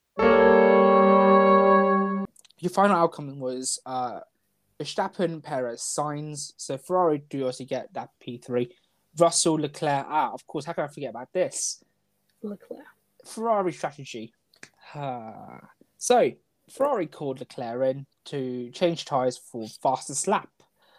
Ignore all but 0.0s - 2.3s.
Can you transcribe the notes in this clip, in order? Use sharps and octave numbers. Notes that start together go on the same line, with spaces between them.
G3 A#3 A4 C#5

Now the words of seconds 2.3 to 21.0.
your final outcome was uh, Verstappen, Perez, Sainz. So Ferrari do also get that P3. Russell, Leclerc. Ah, of course. How can I forget about this? Leclerc. Ferrari strategy. So Ferrari called Leclerc in to change tyres for fastest lap.